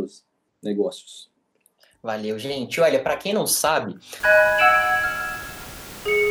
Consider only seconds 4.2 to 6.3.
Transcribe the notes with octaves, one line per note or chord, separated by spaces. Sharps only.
D#5 G#5 B5 F#6 G#6
F#5 E6 G#6 D7 E7 F#7
F6
G#4 C#7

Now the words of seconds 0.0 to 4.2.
os negócios. Valeu, gente. Olha, para quem não sabe,